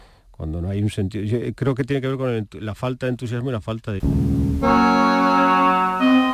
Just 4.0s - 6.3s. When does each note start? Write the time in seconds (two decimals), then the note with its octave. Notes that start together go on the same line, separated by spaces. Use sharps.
4.03 D#1 C#2
4.62 F#3 A#3 C#4
6.00 C4 D#5